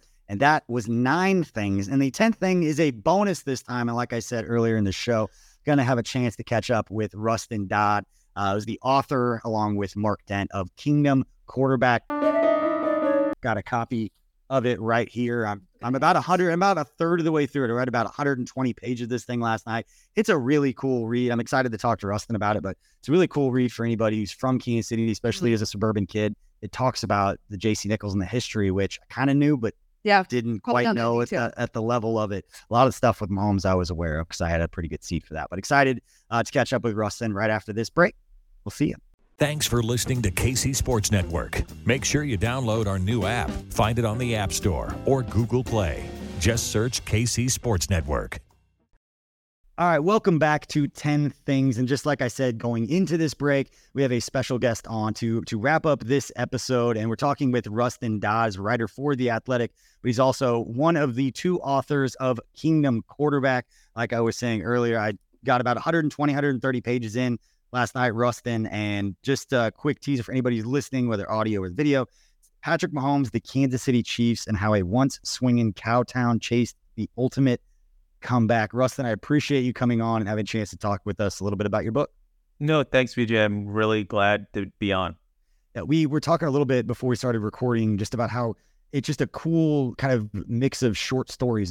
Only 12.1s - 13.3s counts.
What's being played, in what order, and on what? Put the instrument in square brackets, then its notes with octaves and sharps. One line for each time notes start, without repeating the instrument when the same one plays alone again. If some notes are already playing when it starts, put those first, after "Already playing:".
Already playing: [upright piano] D4
[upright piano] D4 [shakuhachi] D#5
[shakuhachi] E5
[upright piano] D#4
[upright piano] E4 [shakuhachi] D#5
[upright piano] D#4 [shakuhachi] D5
[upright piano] D4 [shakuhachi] C#5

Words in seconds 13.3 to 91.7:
Got a copy of it right here. I'm I'm about a hundred, I'm about a third of the way through it. I read about 120 pages of this thing last night. It's a really cool read. I'm excited to talk to Rustin about it, but it's a really cool read for anybody who's from Kansas City, especially as a suburban kid. It talks about the JC Nichols and the history, which I kind of knew, but Yeah, didn't Probably quite know at the, at the level of it. A lot of stuff with Mahomes I was aware of because I had a pretty good seat for that. But excited uh, to catch up with Rustin right after this break. We'll see you. Thanks for listening to KC Sports Network. Make sure you download our new app. Find it on the App Store or Google Play. Just search KC Sports Network. All right, welcome back to 10 Things. And just like I said, going into this break, we have a special guest on to, to wrap up this episode. And we're talking with Rustin Dodds, writer for The Athletic, but he's also one of the two authors of Kingdom Quarterback. Like I was saying earlier, I got about 120, 130 pages in last night, Rustin. And just a quick teaser for anybody who's listening, whether audio or video Patrick Mahomes, the Kansas City Chiefs, and how a once swinging Cowtown chased the ultimate comeback. Rustin, I appreciate you coming on and having a chance to talk with us a little bit about your book. No, thanks, BJ. I'm really glad to be on. Yeah, we were talking a little bit before we started recording just about how it's just a cool kind of mix of short stories.